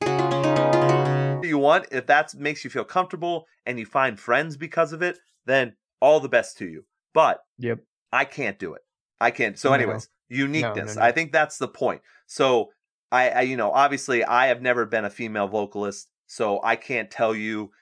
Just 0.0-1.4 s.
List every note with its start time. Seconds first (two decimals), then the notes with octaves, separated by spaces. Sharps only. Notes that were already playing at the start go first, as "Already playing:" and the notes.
0.01 C#3 F#4 G#4
0.19 F4
0.31 C#3 C#4
0.43 D#4
0.56 B3 D#4
0.73 F4
0.81 C#3
0.89 F#4
1.05 C#3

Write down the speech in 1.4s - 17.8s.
you want. If that makes you feel comfortable and you find friends because of it, then all the best to you. But Yep. I can't do it. I can't. So No. anyways, uniqueness. No, no, no. I think that's the point. So I, I you know, obviously I have never been a female vocalist, so I can't tell you